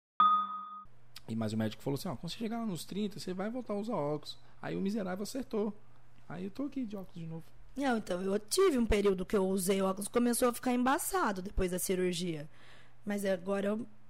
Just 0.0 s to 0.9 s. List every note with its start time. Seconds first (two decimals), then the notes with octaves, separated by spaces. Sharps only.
0.20 D#6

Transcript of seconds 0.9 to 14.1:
E mas o médico falou assim, ó, quando você chegar nos 30, você vai voltar a usar óculos. Aí o miserável acertou. Aí eu tô aqui de óculos de novo. Não, então, eu tive um período que eu usei óculos, começou a ficar embaçado depois da cirurgia. Mas agora eu